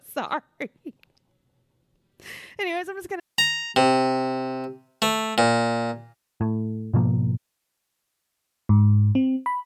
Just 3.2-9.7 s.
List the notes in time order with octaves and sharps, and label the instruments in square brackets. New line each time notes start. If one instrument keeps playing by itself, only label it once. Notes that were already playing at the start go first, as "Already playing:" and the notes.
[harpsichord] A#5
C3
A3
A#2
[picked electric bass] A2
G#2 B2 F3 A#3
[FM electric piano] G#2
C4
B5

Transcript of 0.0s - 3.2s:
sorry. Anyways, I'm just going